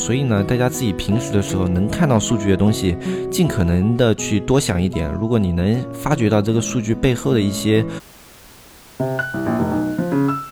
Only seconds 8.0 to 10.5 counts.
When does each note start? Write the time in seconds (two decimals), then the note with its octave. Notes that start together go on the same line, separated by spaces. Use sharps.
9.00 C3
9.19 F#6
9.34 C2
9.46 A#1
9.59 F1
9.71 B1
9.98 F3
10.12 C#3
10.28 E6